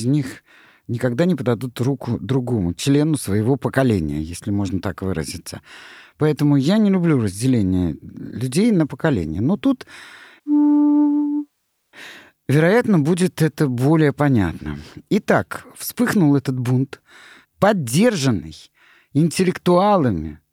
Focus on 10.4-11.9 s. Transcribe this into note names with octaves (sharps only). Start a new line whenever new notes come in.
D4